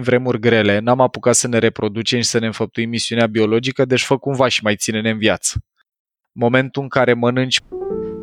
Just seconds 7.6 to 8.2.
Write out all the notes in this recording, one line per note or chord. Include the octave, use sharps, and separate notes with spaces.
F#4
G4
F#2 E3 A3 A4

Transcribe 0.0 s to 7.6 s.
vremuri grele, n-am apucat să ne reproducem și să ne înfăptuim misiunea biologică, deci fă cumva și mai ține-ne în viață. Momentul în care mănânci